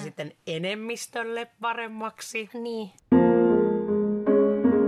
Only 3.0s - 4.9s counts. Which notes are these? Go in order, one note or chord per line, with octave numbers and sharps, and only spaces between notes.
F3 A#3
G#3
G#3
G#3 C#4
A#3
G#3